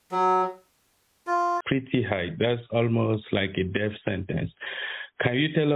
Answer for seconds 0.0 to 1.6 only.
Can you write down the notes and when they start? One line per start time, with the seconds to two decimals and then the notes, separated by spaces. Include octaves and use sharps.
0.11 F#3
1.27 F4